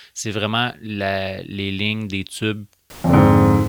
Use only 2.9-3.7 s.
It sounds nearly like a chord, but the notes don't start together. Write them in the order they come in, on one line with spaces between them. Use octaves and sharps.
F2 D3 G#2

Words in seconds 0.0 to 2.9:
C'est vraiment la- les lignes des tubes